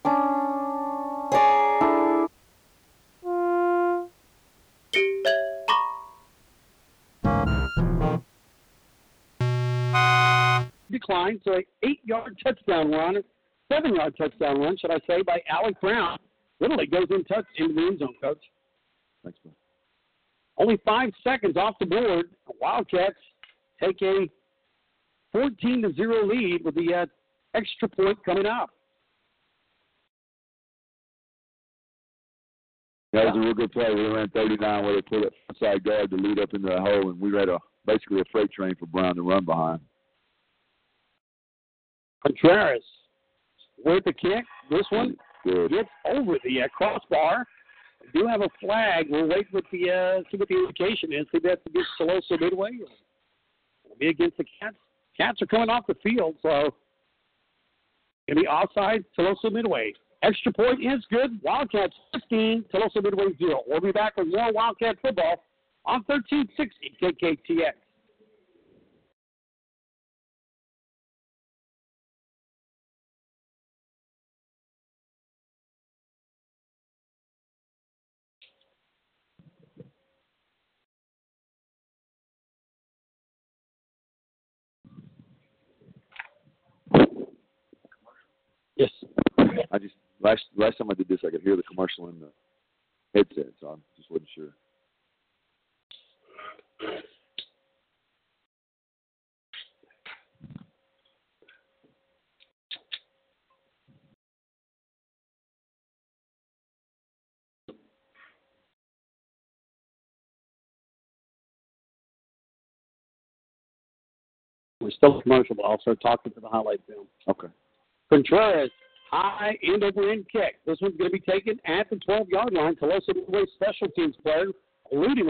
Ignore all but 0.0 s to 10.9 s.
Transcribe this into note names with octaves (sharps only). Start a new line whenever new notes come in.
C#4 D4 D6
G#4 C#5 D5 A#5 C#6
D4 E4 A4
F4
G4 A#6 C#7 G7
C#5 E5 G#6 F#7
A#5 B5 C#6 D6 A#6
A1 D2 G#2 A#3 C#4
C2 F6
D1 B2 E3 F3
F2 D#3
B2
F#5 C6 D#6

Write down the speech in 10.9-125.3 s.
declined. So, an eight-yard touchdown run, seven-yard touchdown run, should I say, by Alec Brown. Literally goes in touch into the end zone, Coach. Thanks, man. Only five seconds off the board. Wildcats take a 14 to zero lead with the uh, extra point coming up. That was a real good play. We ran 39 where they put it outside guard to lead up into the hole, and we had a basically a freight train for Brown to run behind. Contreras with the kick. This one Good. gets over the uh, crossbar. We do have a flag. We'll wait with the uh, see what the indication is. See if that's against Tuloso Midway. Be against the Cats. Cats are coming off the field, so it'll be offside Tuloso Midway. Extra point is good. Wildcats 15, Tuloso Midway 0. We'll be back with more Wildcat football on 1360 KKTX. Yes. I just last last time I did this, I could hear the commercial in the headset, so I just wasn't sure. We're still commercial, but I'll start talking to the highlight film. Okay. Contreras, high end over end kick. This one's going to be taken at the 12 yard line. Tuloso Midway special teams player, eluding